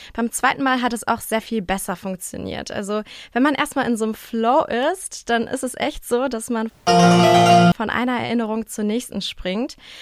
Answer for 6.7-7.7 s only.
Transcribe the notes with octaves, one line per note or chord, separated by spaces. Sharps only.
F3 A#4
C5
A#2
D5
F3 E5
A#2 G5
F5
F3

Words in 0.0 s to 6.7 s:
Beim zweiten Mal hat es auch sehr viel besser funktioniert. Also wenn man erstmal in so einem Flow ist, dann ist es echt so, dass man